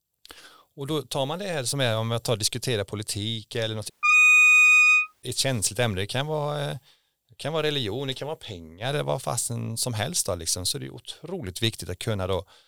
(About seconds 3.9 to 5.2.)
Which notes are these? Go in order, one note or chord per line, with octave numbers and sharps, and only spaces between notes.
D#6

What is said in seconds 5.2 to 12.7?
ett känsligt ämne, det kan vara, eh, det kan vara religion, det kan vara pengar, det var fasen som helst då liksom. Så det är otroligt viktigt att kunna då